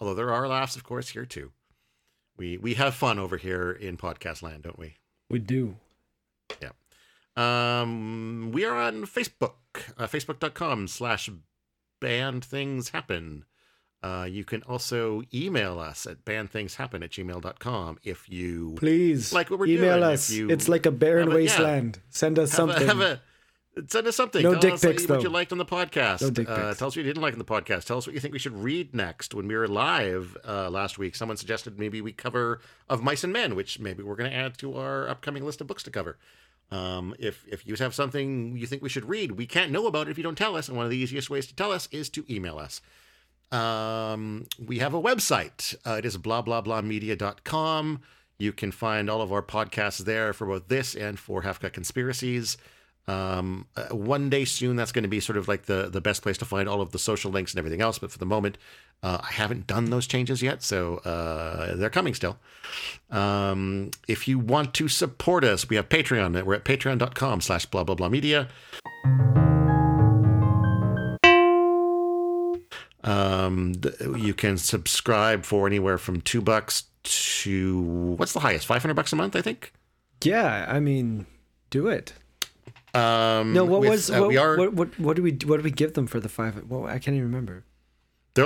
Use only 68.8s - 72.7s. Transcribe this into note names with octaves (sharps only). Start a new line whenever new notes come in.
A#5
C3
A2
D#2
G#5
A2
F#2
C5
G6
B1
G6
F4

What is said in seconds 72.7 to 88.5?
Um, you can subscribe for anywhere from two bucks to what's the highest? Five hundred bucks a month, I think. yeah, I mean, do it. Um, No, what with, was uh, what, we are? what, what what do we what do we give them for the five? Well, I can't even remember. They're